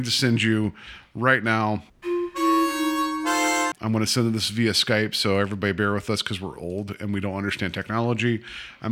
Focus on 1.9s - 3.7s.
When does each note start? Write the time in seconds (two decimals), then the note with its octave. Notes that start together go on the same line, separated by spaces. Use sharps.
2.04 F4
2.36 E4 C#5 C#6
2.67 D#4
3.26 F4 A4 C5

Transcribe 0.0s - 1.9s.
to send you right now.